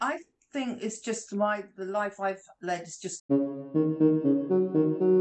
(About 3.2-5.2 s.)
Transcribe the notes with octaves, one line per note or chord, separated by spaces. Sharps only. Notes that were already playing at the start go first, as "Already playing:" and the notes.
C#3
D#3
D#3
C#3
F#3
D#3
F#3